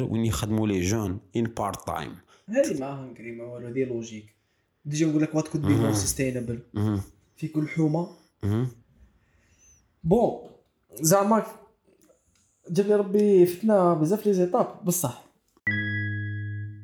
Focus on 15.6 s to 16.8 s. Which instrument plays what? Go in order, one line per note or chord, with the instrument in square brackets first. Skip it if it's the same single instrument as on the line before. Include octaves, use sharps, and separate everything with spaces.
[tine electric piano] G#2 G#6 [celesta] B6